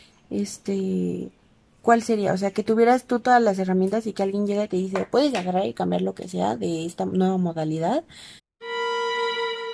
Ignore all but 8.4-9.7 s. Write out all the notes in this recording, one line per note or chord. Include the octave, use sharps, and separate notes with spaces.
A#4 B5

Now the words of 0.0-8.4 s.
este, ¿cuál sería? O sea, que tuvieras tú todas las herramientas y que alguien llega y te dice, puedes agarrar y cambiar lo que sea de esta nueva modalidad.